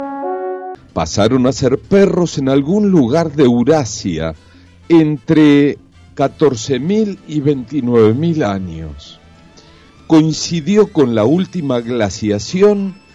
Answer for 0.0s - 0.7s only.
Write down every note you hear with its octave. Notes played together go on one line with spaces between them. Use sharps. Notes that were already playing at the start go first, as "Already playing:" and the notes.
Already playing: C#4
F#4